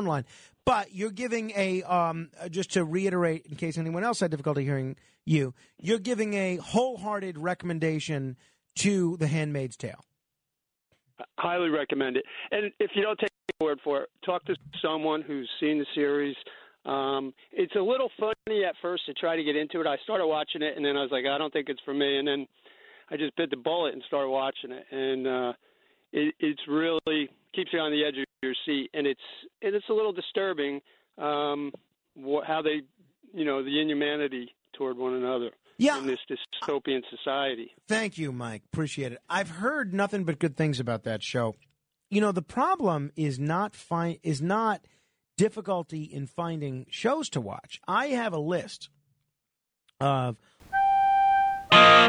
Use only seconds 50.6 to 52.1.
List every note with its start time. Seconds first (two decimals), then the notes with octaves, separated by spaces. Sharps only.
50.74 G5
51.72 F3 A#3 D#5